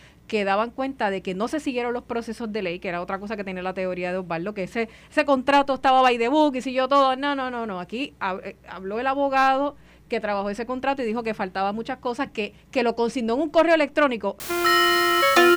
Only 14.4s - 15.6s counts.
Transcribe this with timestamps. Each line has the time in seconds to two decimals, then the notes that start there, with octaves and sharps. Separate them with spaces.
14.50 F4
14.65 E6 A#6
15.22 C#5
15.36 B3 F4